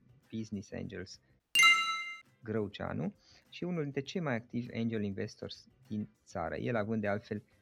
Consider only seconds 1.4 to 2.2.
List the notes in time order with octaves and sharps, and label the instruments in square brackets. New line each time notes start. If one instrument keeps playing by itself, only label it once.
[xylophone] F7
C7
E6